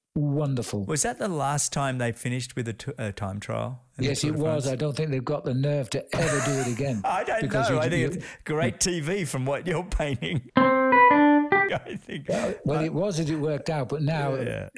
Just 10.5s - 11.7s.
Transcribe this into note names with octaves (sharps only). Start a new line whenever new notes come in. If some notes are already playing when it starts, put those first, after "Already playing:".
C4
B4
D4
G4